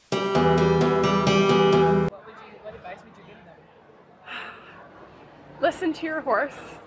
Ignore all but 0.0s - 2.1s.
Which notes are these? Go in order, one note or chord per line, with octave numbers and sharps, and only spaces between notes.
G3
E2
G3
E2
G3
G3
E2
E2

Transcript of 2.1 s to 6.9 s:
What would you? What advice would you give them? Listen to your horse.